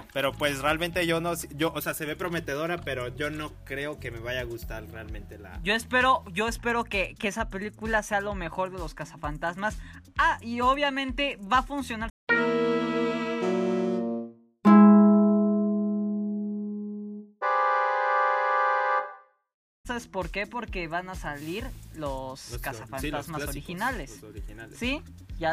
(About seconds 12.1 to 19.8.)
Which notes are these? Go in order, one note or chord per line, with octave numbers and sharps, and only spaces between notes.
E2 A#3 E4 A#4
A#2 F#3
G#3 E4
G4 G#4 B4 C5 D5